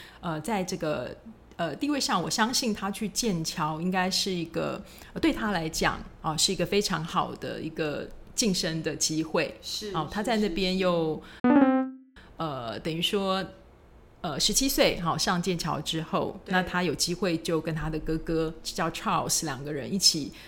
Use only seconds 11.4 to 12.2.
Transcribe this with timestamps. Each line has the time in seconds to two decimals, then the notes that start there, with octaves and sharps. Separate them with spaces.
11.44 B3
11.50 D4
11.56 C#4
11.61 C4